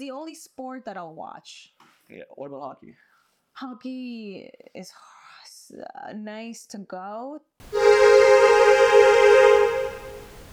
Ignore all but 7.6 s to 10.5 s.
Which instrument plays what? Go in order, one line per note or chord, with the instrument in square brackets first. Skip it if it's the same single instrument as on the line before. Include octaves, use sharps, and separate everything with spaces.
[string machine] G#4 A#4 C5